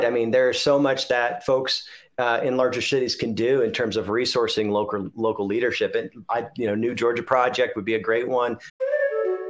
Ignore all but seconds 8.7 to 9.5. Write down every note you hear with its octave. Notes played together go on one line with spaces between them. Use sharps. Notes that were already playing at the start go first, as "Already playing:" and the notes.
C5
C#5
D5
C#5
A4
F#4